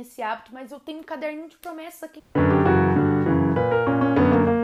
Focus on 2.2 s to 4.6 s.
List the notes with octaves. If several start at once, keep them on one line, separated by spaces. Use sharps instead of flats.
F#2 D3 B4
G4
F#2 C#3 E3 F#4
G2 D3
F#2 C#3 E3
A#2 B4
A#4
A#2 C#4
C#4
F#2 D3 B3
A#3
A#3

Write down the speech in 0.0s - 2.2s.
esse hábito, mas eu tenho um caderninho de promessas aqui